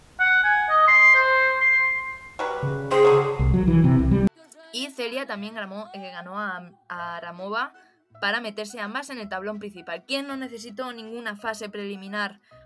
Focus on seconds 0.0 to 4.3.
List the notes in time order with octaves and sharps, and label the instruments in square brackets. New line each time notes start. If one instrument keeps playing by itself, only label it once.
[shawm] F#5
G#5
D#5
C6
C5
C6
[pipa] F#3 G3 B4
[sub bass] C#3
[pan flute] G#4 [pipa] C5 G5
[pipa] D3 F#3
[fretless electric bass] C2
F#3
E3
C3
C2
G3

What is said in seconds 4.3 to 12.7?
Y Celia también ganó, eh, ganó a, a Ramova para meterse ambas en el tablón principal. ¿Quién no necesitó ninguna fase preliminar